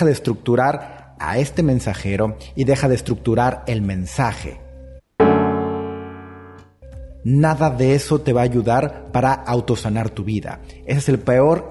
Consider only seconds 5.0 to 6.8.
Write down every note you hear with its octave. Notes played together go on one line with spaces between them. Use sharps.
F#2 D3 A3